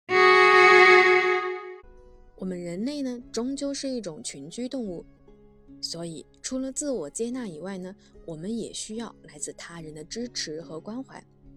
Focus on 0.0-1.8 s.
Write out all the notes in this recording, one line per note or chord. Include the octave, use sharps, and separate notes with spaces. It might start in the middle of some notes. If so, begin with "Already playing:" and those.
F#4 G#4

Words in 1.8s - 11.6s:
我们人类呢，终究是一种群居动物，所以除了自我接纳以外呢，我们也需要来自他人的支持和关怀。